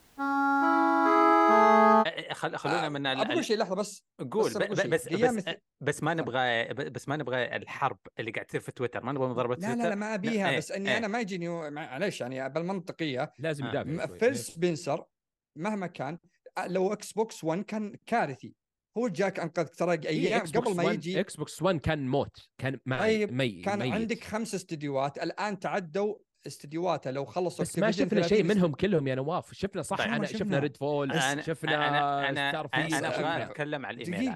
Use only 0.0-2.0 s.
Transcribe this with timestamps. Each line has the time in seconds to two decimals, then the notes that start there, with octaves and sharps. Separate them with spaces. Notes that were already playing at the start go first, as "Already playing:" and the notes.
0.18 C#4
0.61 E4
1.05 G#4
1.49 A3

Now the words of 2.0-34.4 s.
خل- خلونا آه، من ال- أبغى شيء لحظة بس قول بس. بس بس مثل- بس ما نبغى بس ما نبغى الحرب اللي قاعد تصير في تويتر ما نبغى مضاربة لا تويتر لا لا ما أبيها إيه، بس إني إيه. أنا ما يجيني معلش يعني بالمنطقيه لازم آه. يدافع. فيل سبنسر مهما كان لو إكس بوكس 1 كان كارثي هو جاك انقذ ترى إيه، أيام قبل ما 1 يجي إكس بوكس 1 كان موت كان مع طيب، كان ميت. عندك خمس استديوهات الآن تعدوا استديوهاته لو خلصوا بس ما شفنا 30 شيء منهم كلهم يا نواف شفنا صح طيب. أنا ما شفنا, شفنا. ريد فول انا شفنا أنا أنا ستار أنا, أنا أبغى شفنا- اتكلم على الإيميلات.